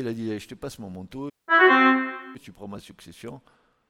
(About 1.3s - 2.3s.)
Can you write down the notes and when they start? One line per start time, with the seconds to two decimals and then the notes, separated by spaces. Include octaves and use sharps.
1.50 E4
1.59 F#4
1.68 C4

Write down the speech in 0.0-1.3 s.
Il a dit, je te passe mon manteau